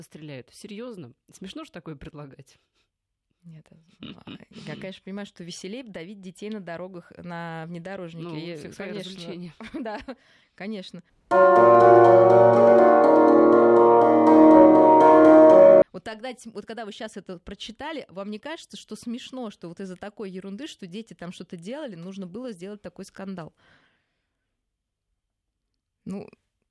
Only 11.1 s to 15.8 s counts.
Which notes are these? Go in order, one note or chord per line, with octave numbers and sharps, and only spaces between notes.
F#3 F4
A#2 F4
F4
A#2 F#4
F4
F#3 F#4
A#2
A#2 G#4
F#4
D#3 F4
C#4 D#4
F4
C#4
D#3 F4
A#3
D#3
D#3 D#4
F#3
D#3
D#3 F4
D#3
F#3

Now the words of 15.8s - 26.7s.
Вот тогда, вот когда вы сейчас это прочитали, вам не кажется, что смешно, что вот из-за такой ерунды, что дети там что-то делали, нужно было сделать такой скандал? Ну,